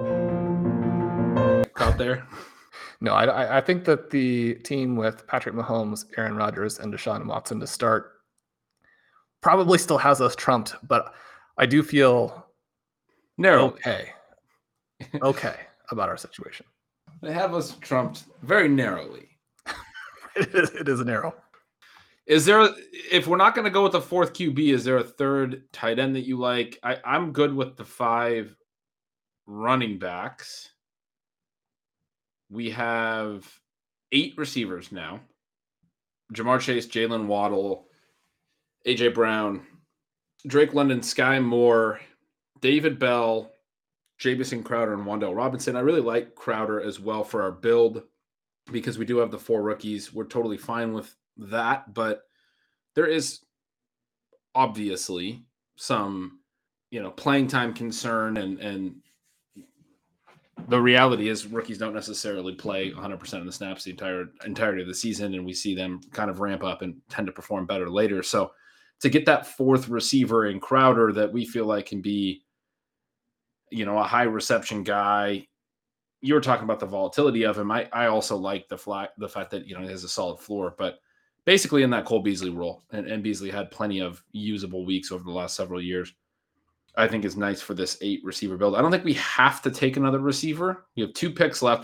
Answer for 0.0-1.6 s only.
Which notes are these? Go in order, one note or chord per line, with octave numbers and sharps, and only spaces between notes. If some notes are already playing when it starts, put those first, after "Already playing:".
Already playing: A#2 C5
F3
F3
F3
A#2
F3
F3
A#2
A#2 C5